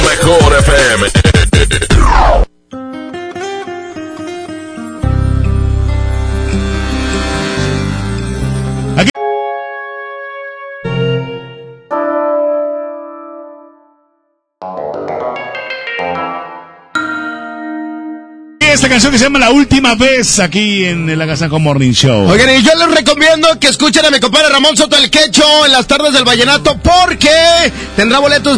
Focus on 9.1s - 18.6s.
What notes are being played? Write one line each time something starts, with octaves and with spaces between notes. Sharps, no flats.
G#4 C#5 F5 G#5
C3 F3 A#4
D4 E4 D#5
F#2
D2
G1
D#2
B2
C#5
C5
C5
A#4
F2
E3
A#3 D#4 F6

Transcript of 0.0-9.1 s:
mejor FM. Aquí